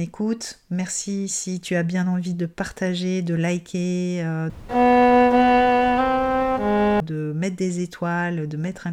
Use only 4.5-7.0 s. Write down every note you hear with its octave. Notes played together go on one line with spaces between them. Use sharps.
B3
B3
C4
G#3